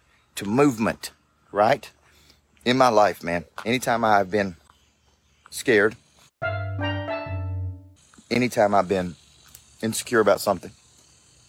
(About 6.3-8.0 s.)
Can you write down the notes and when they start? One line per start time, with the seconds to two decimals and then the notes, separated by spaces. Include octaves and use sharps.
6.42 G2 E5 F5
6.79 D4 G5 A#5
7.08 E5 A5
7.26 F#2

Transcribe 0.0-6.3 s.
To movement, right? In my life, man. Anytime I've been scared,